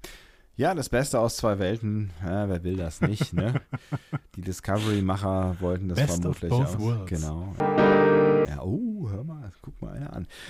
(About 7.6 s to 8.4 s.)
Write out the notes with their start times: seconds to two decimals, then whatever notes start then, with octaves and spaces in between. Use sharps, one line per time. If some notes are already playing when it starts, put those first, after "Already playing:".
Already playing: D3 G3 A#3 D#4 G4
7.77 D3 G3 A#3 D#4 G4